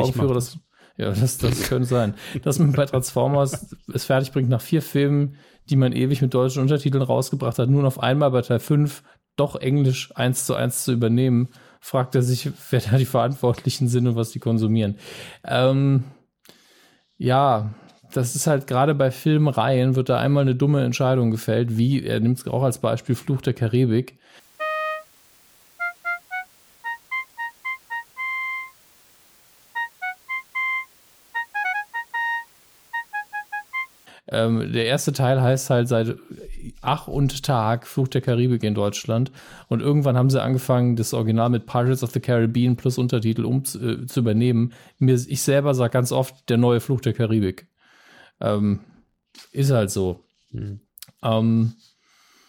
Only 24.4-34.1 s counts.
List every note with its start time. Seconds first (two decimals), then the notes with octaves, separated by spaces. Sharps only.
24.60 D#5
25.80 F5
26.06 F5
26.32 F#5
26.85 A#5
27.12 C6
27.39 A#5
27.65 C6
27.91 A#5
28.18 C6
29.76 A#5
30.02 F#5
30.30 C6
30.55 C6
31.35 A#5
31.55 G#5
31.64 F#5
31.74 G#5
31.94 A#5
32.14 A#5
32.94 A#5
33.14 G#5
33.33 G#5
33.53 G#5
33.74 C6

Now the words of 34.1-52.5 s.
Ähm, der erste Teil heißt halt seit Ach und Tag Fluch der Karibik in Deutschland. Und irgendwann haben sie angefangen, das Original mit Pirates of the Caribbean plus Untertitel um äh, zu übernehmen. Mir, ich selber sage ganz oft der neue Fluch der Karibik. Ähm, ist halt so. Hm. Ähm,